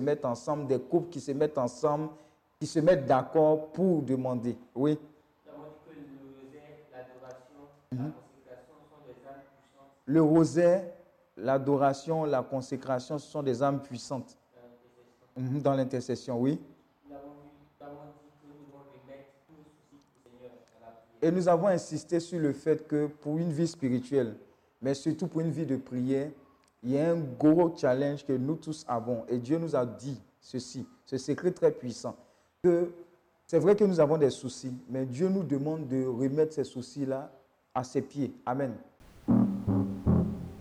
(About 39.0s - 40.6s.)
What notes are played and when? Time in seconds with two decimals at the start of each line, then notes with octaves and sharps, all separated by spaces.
39.28 A#2 G3 A#3 C#4
39.67 G#2 G3 C#4
40.06 F2 C3 F3 G#3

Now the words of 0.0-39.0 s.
mettent ensemble, des couples qui se mettent ensemble, qui se mettent d'accord pour demander. Oui. Le rosaire, l'adoration, la consécration, ce sont des âmes puissantes. Mhm, Dans l'intercession, oui. Et nous avons insisté sur le fait que pour une vie spirituelle, mais surtout pour une vie de prière, il y a un gros challenge que nous tous avons. Et Dieu nous a dit ceci, ce secret très puissant, que c'est vrai que nous avons des soucis, mais Dieu nous demande de remettre ces soucis-là à ses pieds. Amen.